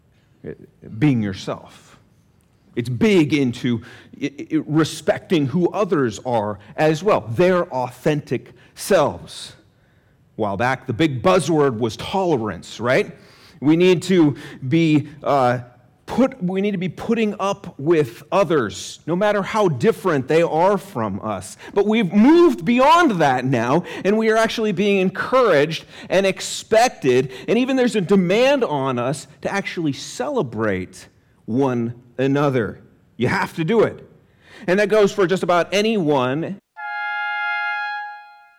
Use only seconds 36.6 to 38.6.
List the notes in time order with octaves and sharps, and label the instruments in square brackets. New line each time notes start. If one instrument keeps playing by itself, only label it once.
[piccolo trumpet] F5 [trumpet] G#5